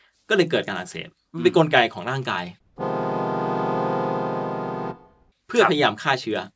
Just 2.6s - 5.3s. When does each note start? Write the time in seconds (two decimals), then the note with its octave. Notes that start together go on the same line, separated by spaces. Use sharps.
2.79 C3 D#3 F3 G#3 B3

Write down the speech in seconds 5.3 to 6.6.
เพื่อพยายามฆ่าเชื้อ